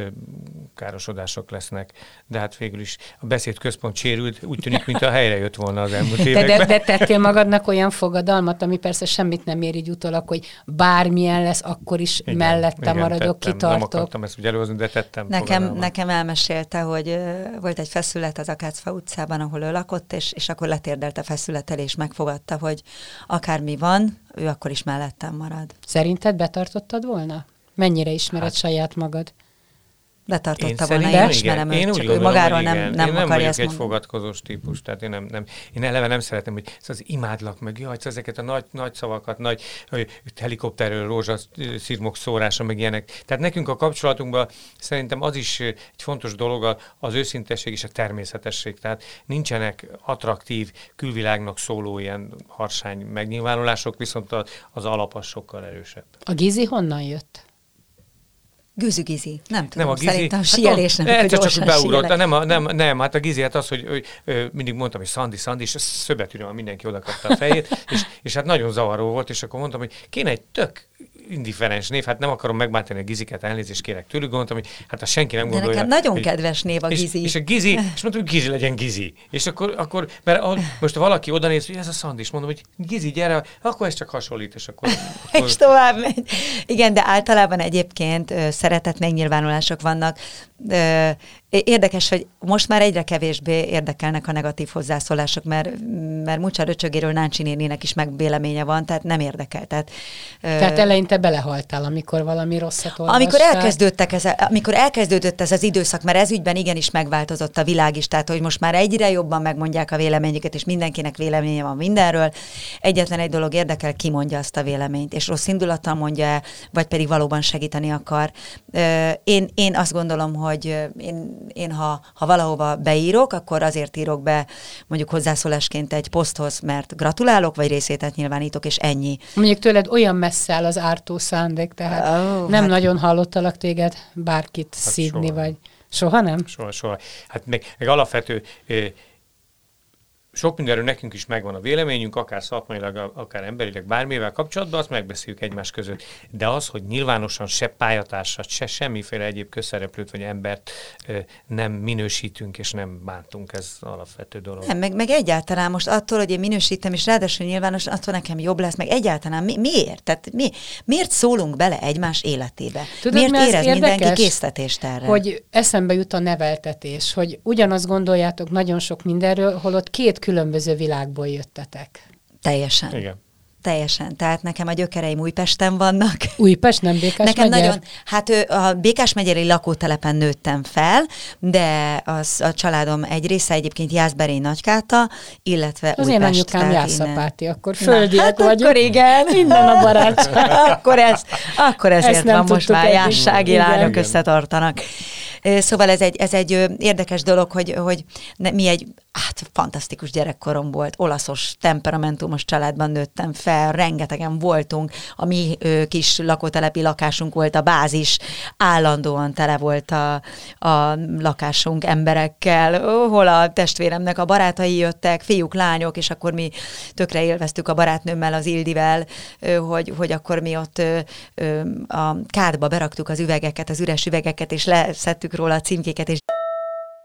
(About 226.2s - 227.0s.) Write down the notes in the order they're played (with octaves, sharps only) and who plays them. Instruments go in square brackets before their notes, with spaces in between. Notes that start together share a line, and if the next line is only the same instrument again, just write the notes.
[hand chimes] E5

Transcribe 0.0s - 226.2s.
károsodások lesznek. De hát végül is a beszéd központ sérült, úgy tűnik, mint a helyre jött volna az elmúlt években. De, de, de tettél magadnak olyan fogadalmat, ami persze semmit nem ér így utólag, hogy bármilyen lesz, akkor is igen, mellette igen, maradok, tettem, kitartok. Nem akartam ezt úgy előhozni, de tettem Nekem, nekem elmesélte, hogy uh, volt egy feszület az Akácfa utcában, ahol ő lakott, és, és akkor letérdelt a feszületel, és megfogadta, hogy akármi van, ő akkor is mellettem marad. Szerinted betartottad volna? Mennyire ismered hát, saját magad? Betartotta én volna, én ismerem őt, én csak gondolom, ő magáról nem, nem, nem én nem vagyok egy fogadkozós típus, tehát én, nem, nem, én eleve nem szeretem, hogy ez az imádlak meg, jaj, ezeket a nagy, nagy szavakat, nagy helikopterről rózsaszirmok szórása, meg ilyenek. Tehát nekünk a kapcsolatunkban szerintem az is egy fontos dolog az őszintesség és a természetesség. Tehát nincsenek attraktív, külvilágnak szóló ilyen harsány megnyilvánulások, viszont az alap az sokkal erősebb. A Gizi honnan jött? Gőzügizi. Nem tudom, nem, a gizi, szerintem a síelés hát, nem, hogy csak beugrott, nem, nem, nem, hát a gizi, hát az, hogy, hogy, hogy mindig mondtam, hogy Szandi, Szandi, és szöbetűnően mindenki oda kapta a fejét, és, és hát nagyon zavaró volt, és akkor mondtam, hogy kéne egy tök indiferens név, hát nem akarom megbántani a giziket, elnézést kérek tőlük, gondoltam, hogy hát a senki nem gondolja. De nekem nagyon hogy, kedves név a gizi. És, és a gizi, és mondtam, hogy gizi legyen gizi. És akkor, akkor mert a, most valaki oda néz, hogy ez a Szandi, és mondom, hogy gizi, gyere, akkor ez csak hasonlít, és akkor... akkor... és tovább megy. Igen, de általában egyébként szeretett megnyilvánulások vannak. Érdekes, hogy most már egyre kevésbé érdekelnek a negatív hozzászólások, mert, mert Mucsa Röcsögéről Náncsi nénének is megvéleménye van, tehát nem érdekel. Tehát, tehát eleinte belehaltál, amikor valami rosszat olvastál. Amikor, elkezdődtek ez, amikor elkezdődött ez az időszak, mert ez ügyben igenis megváltozott a világ is, tehát hogy most már egyre jobban megmondják a véleményüket, és mindenkinek véleménye van mindenről. Egyetlen egy dolog érdekel, ki mondja azt a véleményt, és rossz indulattal mondja vagy pedig valóban segíteni akar. Én, én azt gondolom, hogy én én ha, ha valahova beírok, akkor azért írok be mondjuk hozzászólásként egy poszthoz, mert gratulálok, vagy részétet nyilvánítok, és ennyi. Mondjuk tőled olyan messze áll az ártó szándék, tehát oh, nem hát... nagyon hallottalak téged bárkit hát szídni, soha. vagy soha nem? Soha, soha. Hát még, még alapvető sok mindenről nekünk is megvan a véleményünk, akár szakmailag, akár emberileg, bármivel kapcsolatban, azt megbeszéljük egymás között. De az, hogy nyilvánosan se pályatársat, se semmiféle egyéb közszereplőt vagy embert nem minősítünk és nem bántunk, ez alapvető dolog. Nem, meg, meg egyáltalán most attól, hogy én minősítem, és ráadásul nyilvánosan attól nekem jobb lesz, meg egyáltalán mi, miért? Tehát mi, miért szólunk bele egymás életébe? Tudod, miért mi érez mindenki késztetést erre? Hogy eszembe jut a neveltetés, hogy ugyanazt gondoljátok nagyon sok mindenről, holott két különböző világból jöttetek. Teljesen. Igen. Teljesen. Tehát nekem a gyökereim Újpesten vannak. Újpest, nem Békás Nekem megyer? nagyon, hát a Békás megyeri lakótelepen nőttem fel, de az a családom egy része egyébként Jászberény Nagykáta, illetve Az Újpest. én anyukám Jászapáti, akkor földiek hát vagyok. akkor igen. Minden a barátság. akkor, ez, akkor ezért ezt van most már jássági lányok összetartanak. Szóval ez egy, ez egy érdekes dolog, hogy, hogy mi egy hát fantasztikus gyerekkorom volt, olaszos, temperamentumos családban nőttem fel, rengetegen voltunk, a mi ö, kis lakótelepi lakásunk volt a bázis, állandóan tele volt a, a lakásunk emberekkel, hol a testvéremnek a barátai jöttek, fiúk, lányok, és akkor mi tökre élveztük a barátnőmmel, az Ildivel, ö, hogy, hogy akkor mi ott ö, ö, a kádba beraktuk az üvegeket, az üres üvegeket, és leszettük róla a címkéket, és